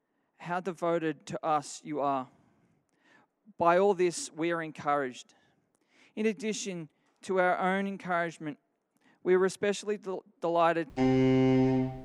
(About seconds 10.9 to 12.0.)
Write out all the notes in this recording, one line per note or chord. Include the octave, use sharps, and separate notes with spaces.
C3